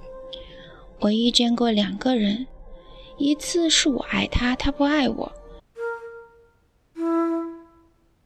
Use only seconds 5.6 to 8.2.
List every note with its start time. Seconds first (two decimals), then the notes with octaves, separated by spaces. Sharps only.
5.77 A#4
6.97 E4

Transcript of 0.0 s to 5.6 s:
我遇见过两个人，一次是我爱他，他不爱我；